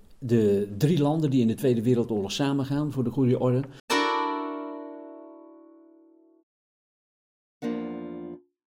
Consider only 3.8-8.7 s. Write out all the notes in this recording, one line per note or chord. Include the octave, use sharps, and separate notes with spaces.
D4 E4 F#4 A#4 D5 A5
E2 F3 A#3 D4 F#5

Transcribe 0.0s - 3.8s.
de drie landen die in de Tweede Wereldoorlog samengaan voor de goede orde.